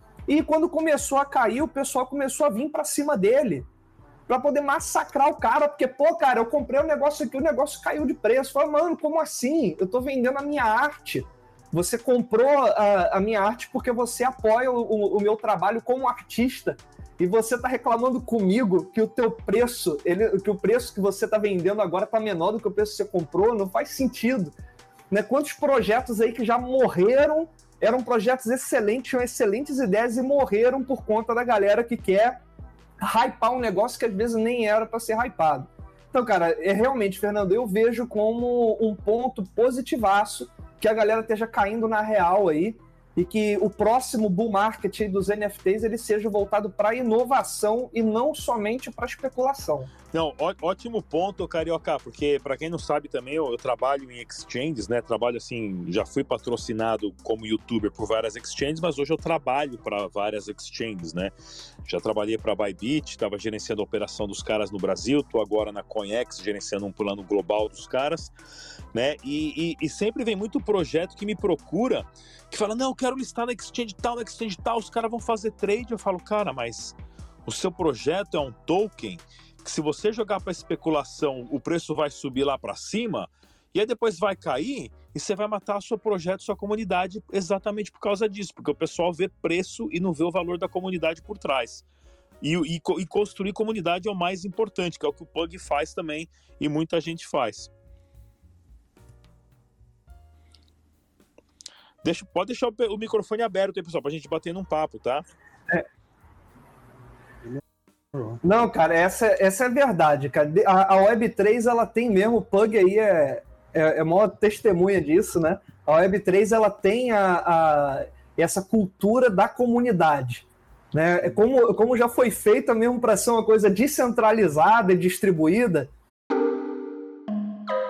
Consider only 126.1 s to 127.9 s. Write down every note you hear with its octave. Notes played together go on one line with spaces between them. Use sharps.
C4 D4 G4 A4 A#4
G#3
C5 D#5 B5 D#6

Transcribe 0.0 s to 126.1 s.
E quando começou a cair, o pessoal começou a vir para cima dele para poder massacrar o cara, porque, pô, cara, eu comprei um negócio aqui, o negócio caiu de preço. Falei, mano, como assim? Eu tô vendendo a minha arte. Você comprou a, a minha arte porque você apoia o, o, o, meu trabalho como artista e você tá reclamando comigo que o teu preço, ele, que o preço que você tá vendendo agora tá menor do que o preço que você comprou, não faz sentido. Né? Quantos projetos aí que já morreram, eram projetos excelentes, tinham excelentes ideias e morreram por conta da galera que quer hypar um negócio que às vezes nem era para ser hypado. Então, cara, é realmente, Fernando, eu vejo como um ponto positivaço que a galera esteja caindo na real aí e que o próximo bull market dos NFTs ele seja voltado para inovação e não somente para especulação. Não, ótimo ponto, Carioca, porque para quem não sabe também, eu, eu, trabalho em exchanges, né? Trabalho assim, já fui patrocinado como youtuber por várias exchanges, mas hoje eu trabalho para várias exchanges, né? Já trabalhei para Bybit, estava gerenciando a operação dos caras no Brasil, tô agora na Coinex gerenciando um plano global dos caras, né? E, e, e sempre vem muito projeto que me procura que fala, não, eu quero listar na exchange tal, na exchange tal, os caras vão fazer trade. Eu falo, cara, mas o seu projeto é um token que se você jogar para especulação, o preço vai subir lá para cima e aí depois vai cair e você vai matar o seu projeto, sua comunidade exatamente por causa disso, porque o pessoal vê preço e não vê o valor da comunidade por trás. E, e, e construir comunidade é o mais importante, que é o que o Pug faz também e muita gente faz. Deixa, pode deixar o, o microfone aberto aí, pessoal, pra gente bater num papo, tá? É. Não, cara, essa, essa é a verdade, cara. A, a Web3, ela tem mesmo, o Pug aí é, é, é maior testemunha disso, né? A Web3 ela tem a, a, essa cultura da comunidade. Né? É como, como já foi feita mesmo para ser uma coisa descentralizada e distribuída,